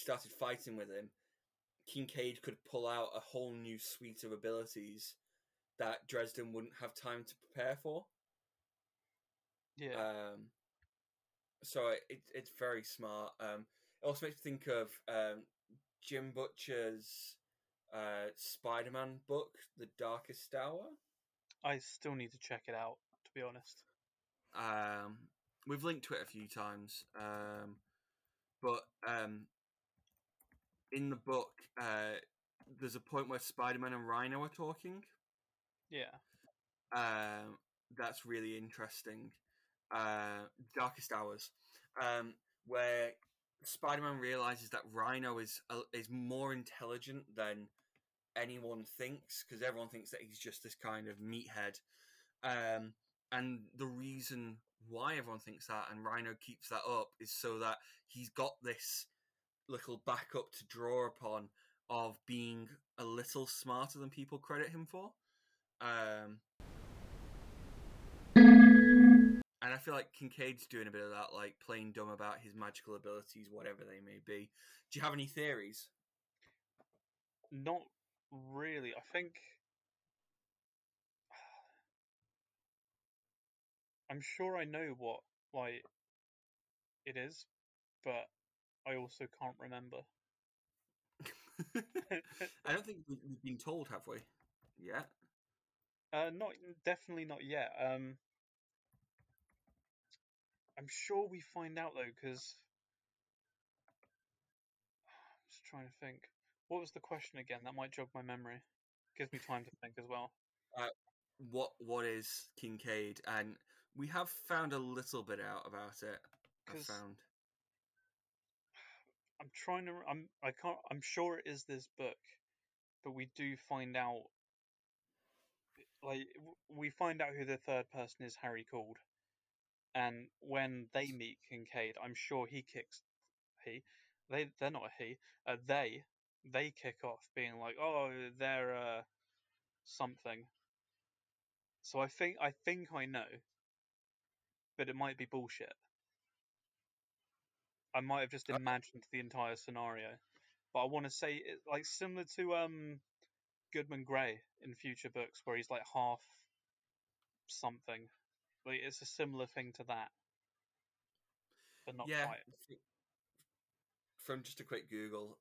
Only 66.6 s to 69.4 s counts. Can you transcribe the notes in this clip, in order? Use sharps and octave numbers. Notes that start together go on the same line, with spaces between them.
A3 B3 G#6